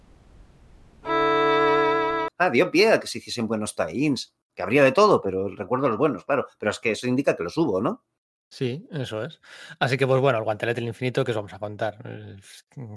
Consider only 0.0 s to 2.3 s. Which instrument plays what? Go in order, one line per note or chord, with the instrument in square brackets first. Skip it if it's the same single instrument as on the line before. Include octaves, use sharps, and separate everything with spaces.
[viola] D3 [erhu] E4